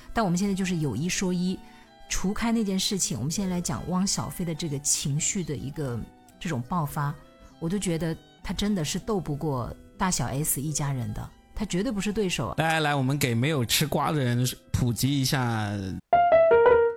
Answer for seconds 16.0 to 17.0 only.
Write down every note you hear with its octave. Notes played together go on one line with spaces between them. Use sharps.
F5
E5
A#4
B4
A#4